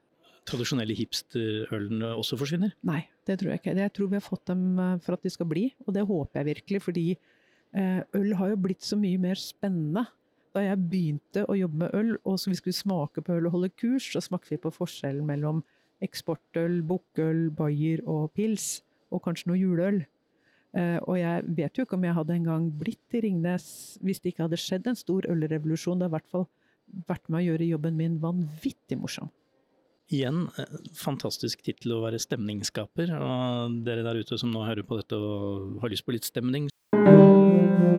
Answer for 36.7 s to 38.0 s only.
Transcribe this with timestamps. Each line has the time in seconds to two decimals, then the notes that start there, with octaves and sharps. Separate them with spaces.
36.93 G#3
37.06 D#3 G3
37.46 F3
37.76 F3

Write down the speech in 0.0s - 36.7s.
tradisjonelle hipsterølene også forsvinner? Nei, det tror jeg ikke. Jeg tror vi har fått dem eh, for at de skal bli, og det håper jeg virkelig. Fordi uh, øl har jo blitt så mye mer spennende. Da jeg begynte å jobbe med øl, og så vi skulle smake på øl og holde kurs, så smakte vi på forskjellen mellom eksportøl, bukkøl, bayer og pils, og kanskje noe juleøl. Uh, og jeg vet jo ikke om jeg hadde engang blitt i Ringnes hvis det ikke hadde skjedd en stor ølrevolusjon. Det har i hvert fall vært med å gjøre jobben min vanvittig morsom. Igjen, eh, fantastisk tittel å være stemningsskaper. Og dere der ute som nå hører på dette og har lyst på litt stemning,